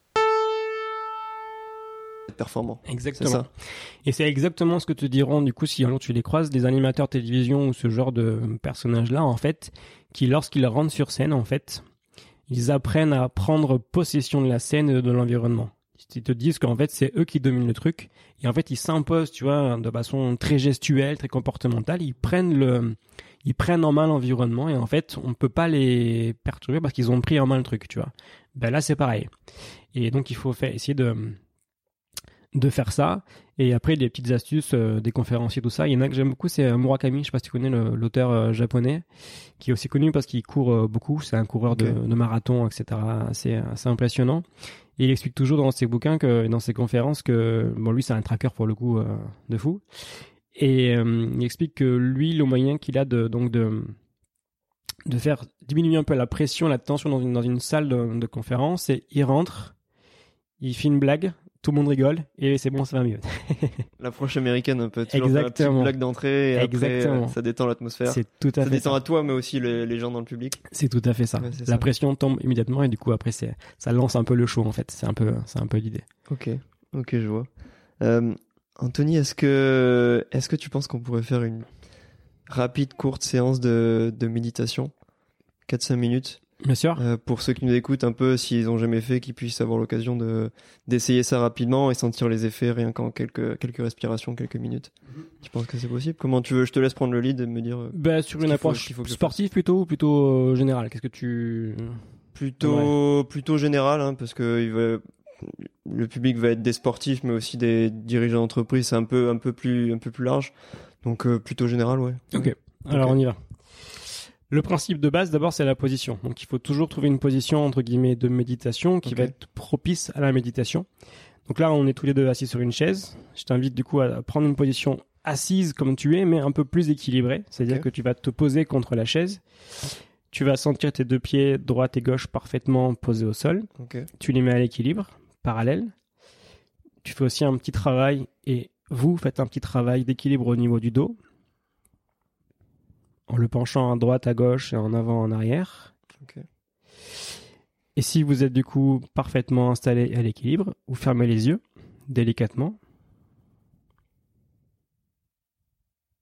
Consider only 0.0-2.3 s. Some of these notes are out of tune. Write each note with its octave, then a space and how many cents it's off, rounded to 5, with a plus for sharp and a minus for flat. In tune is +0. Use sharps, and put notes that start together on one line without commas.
A4 -5